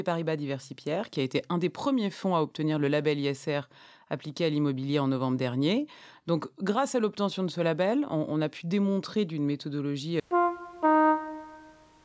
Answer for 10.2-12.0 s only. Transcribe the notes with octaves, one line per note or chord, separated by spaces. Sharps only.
F4
D#4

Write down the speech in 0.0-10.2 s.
Paribas Diversipierre, qui a été un des premiers fonds à obtenir le label ISR appliqué à l'immobilier en novembre dernier. Donc, grâce à l'obtention de ce label, on, a pu démontrer d'une méthodologie